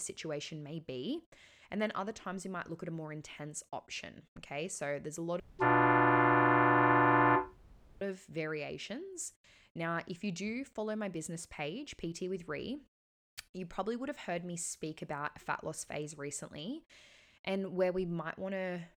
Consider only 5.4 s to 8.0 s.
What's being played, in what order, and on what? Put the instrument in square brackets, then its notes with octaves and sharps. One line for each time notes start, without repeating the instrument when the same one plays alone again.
[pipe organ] B2 D4 F4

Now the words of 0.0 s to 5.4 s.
situation may be. And then other times we might look at a more intense option. Okay, so there's a lot